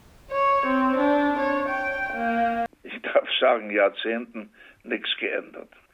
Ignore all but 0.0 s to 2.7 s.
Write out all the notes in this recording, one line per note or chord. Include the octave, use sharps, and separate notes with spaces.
C#5
C4
D4
C#5
G5
A#3